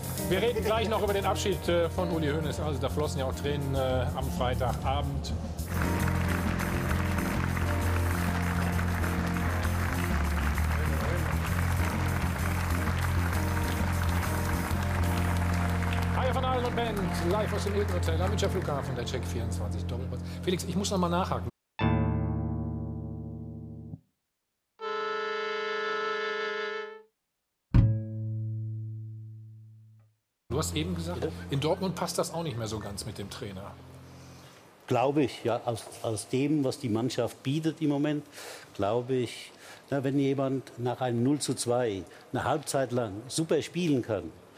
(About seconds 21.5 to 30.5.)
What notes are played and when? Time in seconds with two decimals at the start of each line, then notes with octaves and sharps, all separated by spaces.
21.79 D#2 A2 A5
24.82 G#3 A4
27.74 A2 E4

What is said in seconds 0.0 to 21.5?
Wir reden gleich noch über den Abschied äh, von Uli Hoeneß. Also da flossen ja auch Tränen äh, am Freitagabend. Band, live aus dem Hilton Hotel am Münchner Flughafen, der Check 24 Doppelpass. Felix, ich muss noch mal nachhaken.